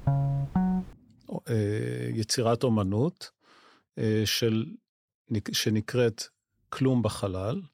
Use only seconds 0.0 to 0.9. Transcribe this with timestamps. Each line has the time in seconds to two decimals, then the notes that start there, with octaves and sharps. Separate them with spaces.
0.07 C#3
0.56 F#3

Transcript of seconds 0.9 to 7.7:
אה, יצירת אומנות אה, של, שנקראת כלום בחלל.